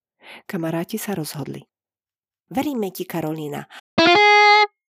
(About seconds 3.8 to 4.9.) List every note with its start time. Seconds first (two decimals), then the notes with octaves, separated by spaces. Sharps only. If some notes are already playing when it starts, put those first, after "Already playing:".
3.99 E4
4.07 F4
4.15 G#4